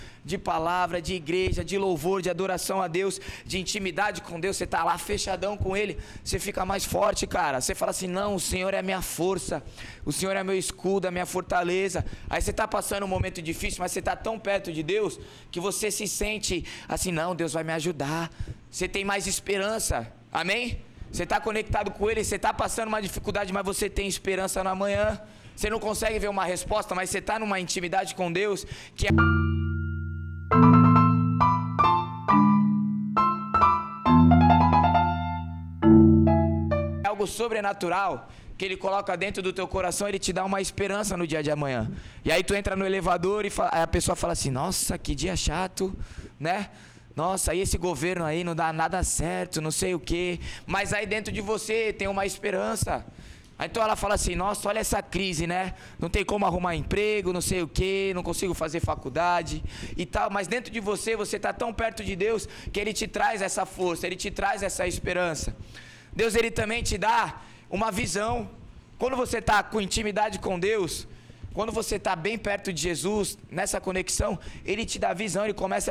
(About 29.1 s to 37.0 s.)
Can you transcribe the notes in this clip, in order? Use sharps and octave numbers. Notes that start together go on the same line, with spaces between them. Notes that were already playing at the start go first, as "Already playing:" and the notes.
Already playing: F2 D3 A3 E4
D6 F6
A2 E3 B3 C6 E6
B5 D6
C6 E6
C6 E6
C6 E6
B5 D6
D6
A5 C6
D3 G#3 D4 B5 D6
C6 E6
E6
B5 D6
F2 E3 B3 A5 C6
F5
G#5
F5 A5
G#5 B5
G#5 B5
F5 A5
F5 A5
F2 D3 A3 E4
E5 G#5
D5